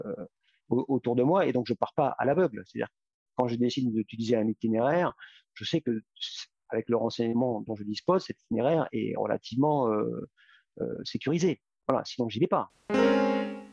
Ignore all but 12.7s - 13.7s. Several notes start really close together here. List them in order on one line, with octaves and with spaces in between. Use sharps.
G#3 C4 A#4 C#4